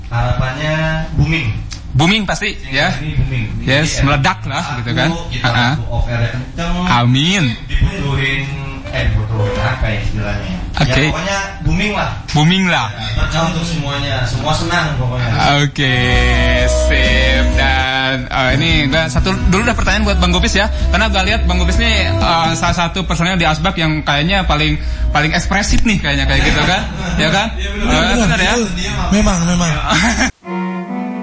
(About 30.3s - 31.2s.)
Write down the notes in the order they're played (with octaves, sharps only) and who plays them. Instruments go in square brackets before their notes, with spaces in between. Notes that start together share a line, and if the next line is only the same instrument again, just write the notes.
[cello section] F#3 F4 A#4
F#3 G3 A3 B3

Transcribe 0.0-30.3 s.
Harapannya booming. Booming pasti ya. Ini booming. Yes, Jadi, meledak lah gitu kan. Kita lagu offer kenceng. Amin. Dibutuhin eh dibutuhin apa ya istilahnya? Oke. Ya pokoknya booming lah. Booming lah. Berkah untuk semuanya, semua senang pokoknya. Oke, sip dan eh, ini gua satu dulu udah pertanyaan buat Bang Gopis ya, karena gua lihat Bang Gopis nih eh, salah satu personel di Asbak yang kayaknya paling paling ekspresif nih kayaknya kayak gitu kan, ya kan? Eh, benar ya? Memang, memang.